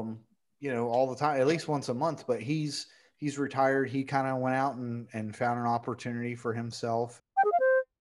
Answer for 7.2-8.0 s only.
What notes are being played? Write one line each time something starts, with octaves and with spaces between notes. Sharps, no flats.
G5
G#4
F5
C5